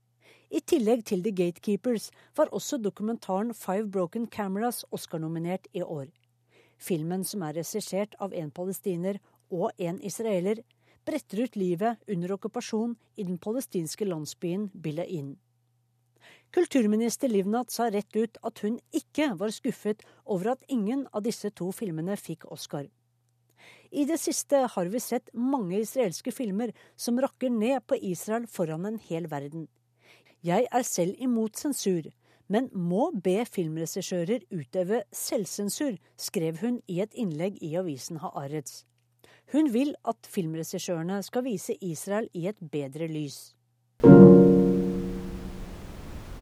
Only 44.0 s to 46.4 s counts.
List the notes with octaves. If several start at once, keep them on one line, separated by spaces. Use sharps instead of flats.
D3 F#3 G3 C#4 F4 A#4